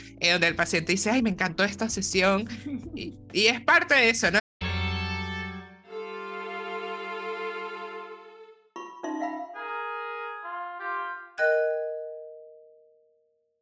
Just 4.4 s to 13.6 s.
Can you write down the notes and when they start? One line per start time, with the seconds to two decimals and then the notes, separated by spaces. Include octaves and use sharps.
4.62 F2 F#3 G3 A4 C#5
5.88 G3 F4 A4 F5
8.76 F4 B5 C#6
9.03 C#4 D#4 F4 E5 C6
9.20 E5 F5 G5 B5
9.55 G#4 A#4
10.43 F4
10.80 F4 G4
11.38 A#4 D#5 G5 F#6 G#6